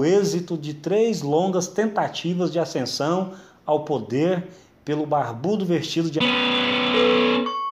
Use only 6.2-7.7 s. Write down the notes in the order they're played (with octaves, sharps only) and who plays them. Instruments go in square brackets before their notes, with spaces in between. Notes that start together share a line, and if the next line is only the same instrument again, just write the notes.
[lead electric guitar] B3 C#4
[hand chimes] A4 B4
C#6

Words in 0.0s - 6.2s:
êxito de três longas tentativas de ascensão ao poder pelo barbudo vestido de